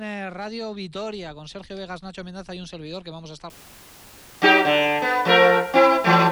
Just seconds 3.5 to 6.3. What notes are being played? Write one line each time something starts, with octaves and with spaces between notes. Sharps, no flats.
F#3 D#4 G4
D3
B3
F3 A3 A#4
C4 E4
E3 F#3 A3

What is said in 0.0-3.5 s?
eh, Radio Vitoria con Sergio Vegas, Nacho Mendaza y un servidor que vamos a estar